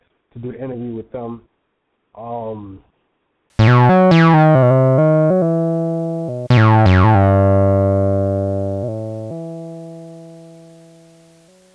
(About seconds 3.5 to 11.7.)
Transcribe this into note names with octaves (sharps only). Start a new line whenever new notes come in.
A2
B2
F#3
E3
D#3
C3
B2
C3
D#3
F#3
E3
B2
B2
A2
F#2
A2
G2
B2
A2
E3
F#3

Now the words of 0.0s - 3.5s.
to do the interview with them. Um